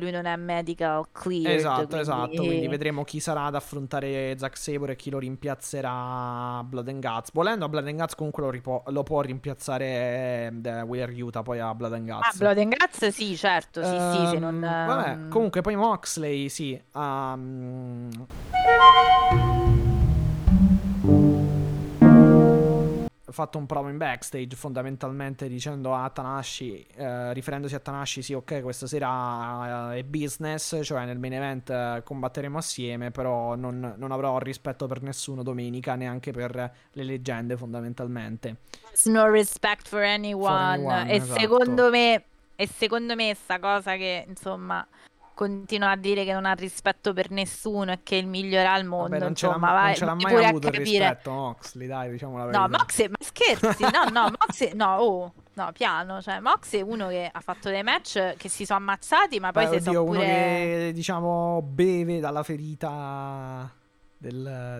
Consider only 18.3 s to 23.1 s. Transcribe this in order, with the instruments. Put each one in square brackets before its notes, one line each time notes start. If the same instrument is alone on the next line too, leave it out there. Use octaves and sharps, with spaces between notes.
[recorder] F#5
A#4
C6
F#5
[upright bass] B1 F4
C#2 A#2
A#2 D#3
F#3 G3
[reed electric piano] G2 D3
[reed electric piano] D#3 F3 [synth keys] A#3